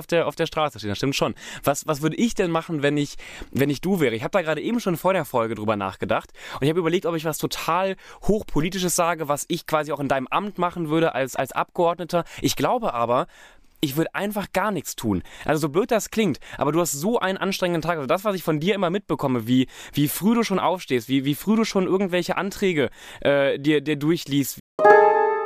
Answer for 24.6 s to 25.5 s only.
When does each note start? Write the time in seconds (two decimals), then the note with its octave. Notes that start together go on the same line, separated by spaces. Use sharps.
24.79 D#5
24.84 G#4
24.90 A4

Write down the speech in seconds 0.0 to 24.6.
auf der, auf der Straße stehen. Das stimmt schon. Was, was würde ich denn machen, wenn ich, wenn ich du wäre? Ich habe da gerade eben schon vor der Folge drüber nachgedacht und ich habe überlegt, ob ich was total hochpolitisches sage, was ich quasi auch in deinem Amt machen würde als, als Abgeordneter. Ich glaube aber, ich würde einfach gar nichts tun. Also so blöd das klingt, aber du hast so einen anstrengenden Tag. Also das, was ich von dir immer mitbekomme, wie, wie früh du schon aufstehst, wie, wie früh du schon irgendwelche Anträge äh, dir, dir durchliest,